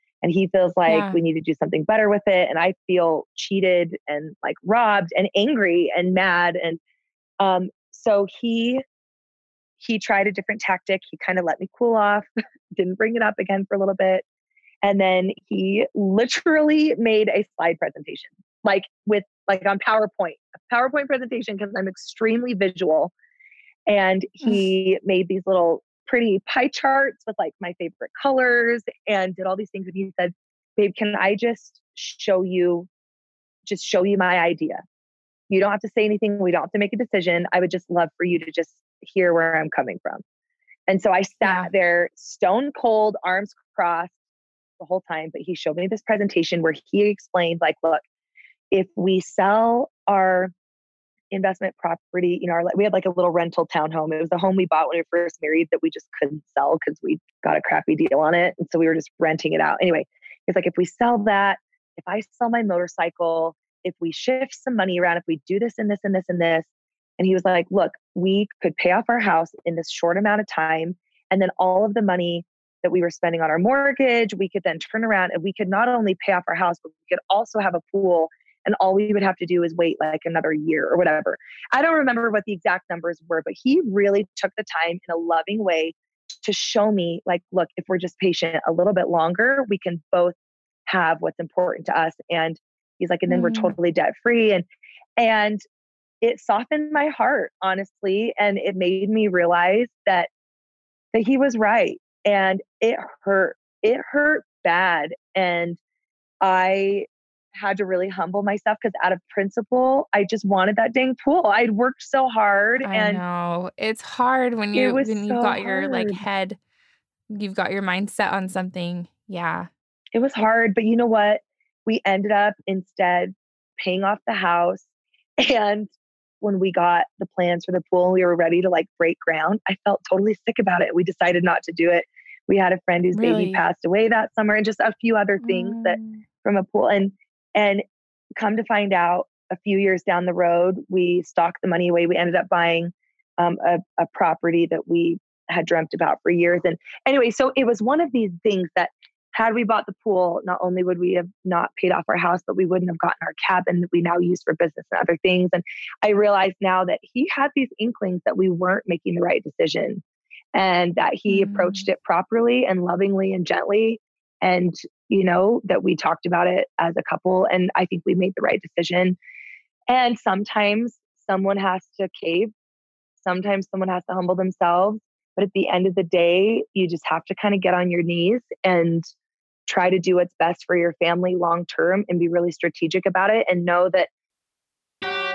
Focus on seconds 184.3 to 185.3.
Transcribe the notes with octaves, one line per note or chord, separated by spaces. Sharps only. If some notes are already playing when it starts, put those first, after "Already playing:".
F#3 F#4 G4